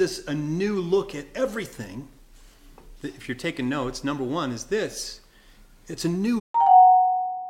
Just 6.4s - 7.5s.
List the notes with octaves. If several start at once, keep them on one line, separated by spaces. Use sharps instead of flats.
A#5
G5
F#5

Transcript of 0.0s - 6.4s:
us a new look at everything. If you're taking notes, number one is this it's a new